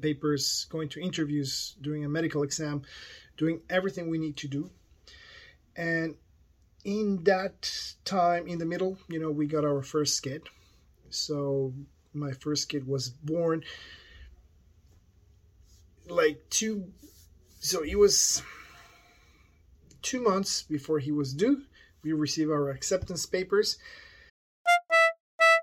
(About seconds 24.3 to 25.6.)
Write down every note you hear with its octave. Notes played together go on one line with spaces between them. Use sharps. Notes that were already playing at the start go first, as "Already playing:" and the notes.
F5
E5
E5